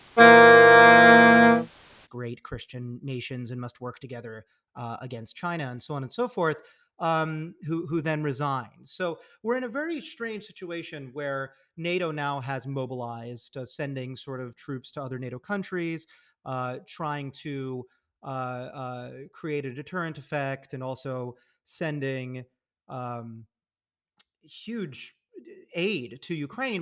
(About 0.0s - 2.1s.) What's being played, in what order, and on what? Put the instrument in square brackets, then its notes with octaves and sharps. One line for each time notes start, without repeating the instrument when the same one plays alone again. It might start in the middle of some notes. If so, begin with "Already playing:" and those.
[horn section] A#2 E3 A#3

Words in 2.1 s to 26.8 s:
great Christian nations and must work together uh, against China and so on and so forth um, who who then resigned. So we're in a very strange situation where NATO now has mobilized, uh, sending sort of troops to other NATO countries, uh, trying to uh, uh create a deterrent effect, and also sending um, huge aid to Ukraine,